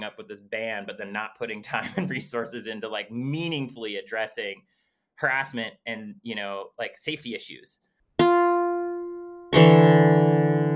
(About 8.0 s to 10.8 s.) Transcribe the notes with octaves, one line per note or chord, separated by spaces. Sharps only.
F4
D3 E3 C6 C#6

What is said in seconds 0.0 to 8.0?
up with this ban but then not putting time and resources into like meaningfully addressing harassment and you know like safety issues?